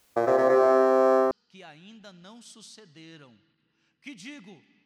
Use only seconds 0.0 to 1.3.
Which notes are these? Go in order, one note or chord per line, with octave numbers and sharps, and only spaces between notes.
A#2
C3
C3
C3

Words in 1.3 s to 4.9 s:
que ainda não sucederam. Que digo,